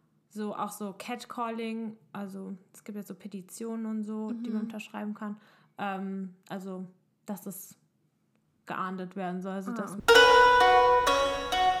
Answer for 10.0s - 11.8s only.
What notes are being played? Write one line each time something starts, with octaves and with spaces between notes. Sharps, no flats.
A#4
C#4 B4
F#4
C#4 C#5
F#4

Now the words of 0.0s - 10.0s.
so auch so Catcalling, also es gibt ja so Petitionen und so, die man unterschreiben kann, ähm, also dass es geahndet werden soll, also Ah, dass okay.